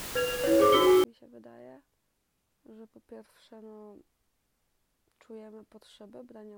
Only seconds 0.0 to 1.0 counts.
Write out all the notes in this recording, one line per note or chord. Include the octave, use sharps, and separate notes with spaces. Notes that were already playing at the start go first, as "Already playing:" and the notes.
B4 G#6 F7
E4 C#5
G#4 C5 D6
D#4 F#4 E6 C#7 G7
G#5